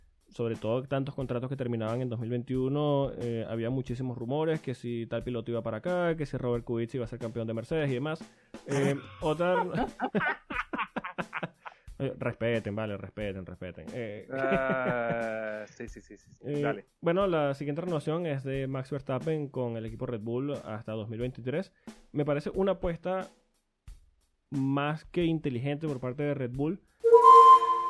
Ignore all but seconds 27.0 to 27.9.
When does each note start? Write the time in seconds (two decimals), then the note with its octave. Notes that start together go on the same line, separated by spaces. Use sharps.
27.04 A#4
27.13 B5
27.22 C6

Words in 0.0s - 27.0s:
sobre todo tantos contratos que terminaban en 2021, eh, había muchísimos rumores que si tal piloto iba para acá, que si Robert Kubica iba a ser campeón de Mercedes y demás. Eh, otra... Eh, respeten, vale, respeten, respeten. Eh, Ah, sí, sí, sí, sí. Dale. bueno, la siguiente renovación es de Max Verstappen con el equipo Red Bull hasta 2023. Me parece una apuesta más que inteligente por parte de Red Bull,